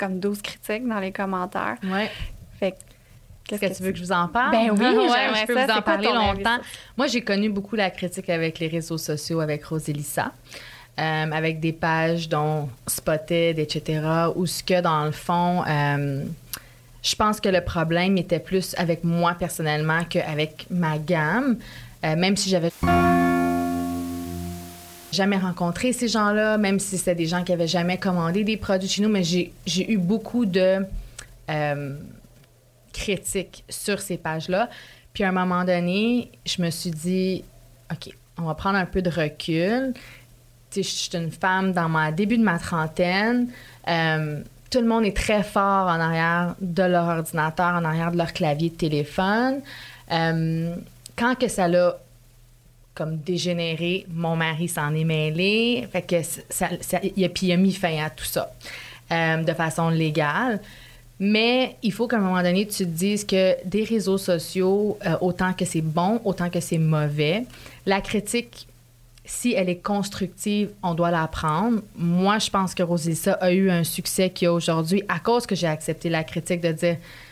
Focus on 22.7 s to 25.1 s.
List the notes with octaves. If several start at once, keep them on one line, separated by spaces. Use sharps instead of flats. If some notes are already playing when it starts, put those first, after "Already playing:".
F2 F4 C#6